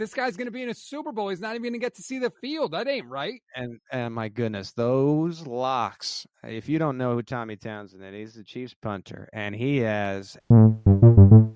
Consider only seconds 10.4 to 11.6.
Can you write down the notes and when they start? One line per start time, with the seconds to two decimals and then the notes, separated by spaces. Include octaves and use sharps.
10.50 A#2
10.57 A2
10.86 G2
11.02 A#2
11.17 G2
11.31 A2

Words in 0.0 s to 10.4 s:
This guy's going to be in a Super Bowl. He's not even going to get to see the field. That ain't right. And and my goodness, those locks. If you don't know who Tommy Townsend is, he's the Chiefs punter, and he has,